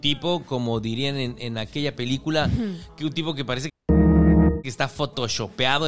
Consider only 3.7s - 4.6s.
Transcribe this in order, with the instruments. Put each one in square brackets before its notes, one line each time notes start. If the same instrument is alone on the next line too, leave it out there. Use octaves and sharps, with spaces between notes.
[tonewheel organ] D2 E3 F3 G#3 D#4 A#4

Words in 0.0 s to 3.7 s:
tipo, como dirían en, en aquella película, que un tipo que parece